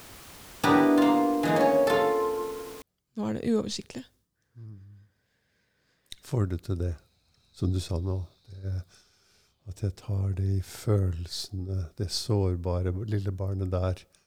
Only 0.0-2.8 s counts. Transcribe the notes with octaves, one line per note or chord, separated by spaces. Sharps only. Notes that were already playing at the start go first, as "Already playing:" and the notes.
B3 D4 E4 G4 A#4 B4
A#3 F4
E3 G#3 A#3
C#4 C#5
F4 A4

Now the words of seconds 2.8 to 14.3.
Nå er det uoversiktlig. Får du til det, som du sa nå? Det, at jeg tar det i følelsene, det sårbare lille barnet der,